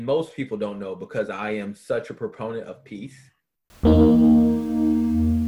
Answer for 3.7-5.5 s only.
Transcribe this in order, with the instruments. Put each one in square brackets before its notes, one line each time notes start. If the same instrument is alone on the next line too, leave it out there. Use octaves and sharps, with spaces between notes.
[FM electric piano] E2 A#3 D#4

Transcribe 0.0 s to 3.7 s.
most people don't know because I am such a proponent of peace,